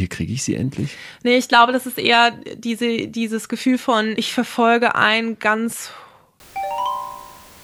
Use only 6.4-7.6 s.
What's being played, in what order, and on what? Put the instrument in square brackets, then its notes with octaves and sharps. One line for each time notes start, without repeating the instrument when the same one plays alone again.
[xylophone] G5
D5
A#5
B5
C6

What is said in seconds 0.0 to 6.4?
hier kriege ich sie endlich? Nee, ich glaube, das ist eher diese, dieses Gefühl von, ich verfolge ein ganz